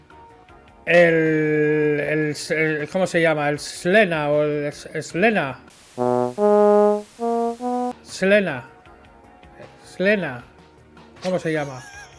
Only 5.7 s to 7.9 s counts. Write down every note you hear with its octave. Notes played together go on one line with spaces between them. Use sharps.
B2
G#3
A#3
B3